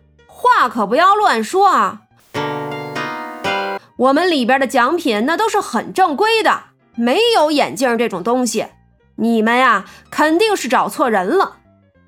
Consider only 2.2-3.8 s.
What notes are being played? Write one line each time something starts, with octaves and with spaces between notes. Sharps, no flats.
B2 D3 A#3
F5
A#3 B3 D#4 F4
G3 B4 C5 F5